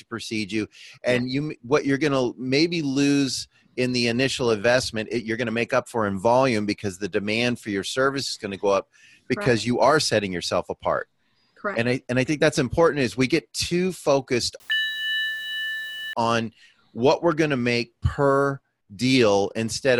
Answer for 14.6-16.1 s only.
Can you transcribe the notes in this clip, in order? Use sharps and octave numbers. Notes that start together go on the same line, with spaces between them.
A6 F#7